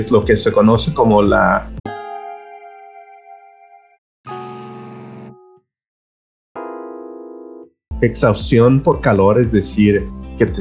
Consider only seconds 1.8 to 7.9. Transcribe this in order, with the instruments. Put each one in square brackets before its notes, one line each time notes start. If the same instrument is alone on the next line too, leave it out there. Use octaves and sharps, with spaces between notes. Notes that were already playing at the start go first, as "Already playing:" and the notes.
[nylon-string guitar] G#4 [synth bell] F5 G5
[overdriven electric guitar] C2 A3 [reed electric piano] F#4 G#5 D#6
[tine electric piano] C4 E4 F4 G#4 A#4 B4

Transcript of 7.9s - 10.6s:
exhaustión por calor, es decir, que te